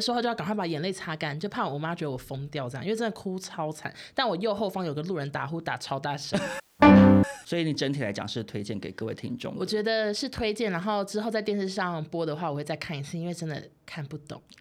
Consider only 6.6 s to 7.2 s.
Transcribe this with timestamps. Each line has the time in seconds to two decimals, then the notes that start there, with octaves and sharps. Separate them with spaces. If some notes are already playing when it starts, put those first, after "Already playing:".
6.82 G2 G3 C4 D4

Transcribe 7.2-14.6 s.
所以你整体来讲是推荐给各位听众。我觉得是推荐，然后之后在电视上播的话，我会再看一次，因为真的看不懂。